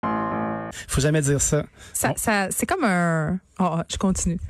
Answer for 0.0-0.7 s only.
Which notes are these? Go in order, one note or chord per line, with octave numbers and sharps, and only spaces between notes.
A1 C6
A1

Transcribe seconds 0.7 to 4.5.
Faut jamais dire ça. Ça, ça c'est comme un. Oh, je continue.